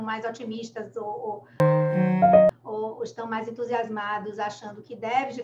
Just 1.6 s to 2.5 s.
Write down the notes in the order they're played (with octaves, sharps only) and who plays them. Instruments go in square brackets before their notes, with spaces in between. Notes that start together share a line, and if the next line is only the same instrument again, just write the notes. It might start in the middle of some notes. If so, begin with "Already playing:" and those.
Already playing: [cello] D#3 [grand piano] C5
[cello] F#3
[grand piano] F5
D#5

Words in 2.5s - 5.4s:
ou, ou estão mais entusiasmados, achando que deve de